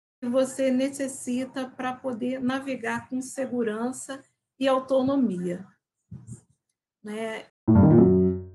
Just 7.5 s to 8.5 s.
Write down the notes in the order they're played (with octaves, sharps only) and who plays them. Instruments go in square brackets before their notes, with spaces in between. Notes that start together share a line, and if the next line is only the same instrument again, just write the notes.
[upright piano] A2
G2
D#3
A#2
F#2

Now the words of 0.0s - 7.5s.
você necessita para poder navegar com segurança e autonomia. Né?